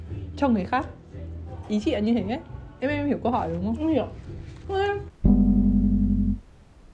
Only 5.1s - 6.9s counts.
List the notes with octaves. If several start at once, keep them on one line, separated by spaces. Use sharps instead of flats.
F#1 G3 G#3 B3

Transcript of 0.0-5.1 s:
cho người khác? Ý chị là như thế. Ấy em em hiểu câu hỏi đúng không? Không hiểu.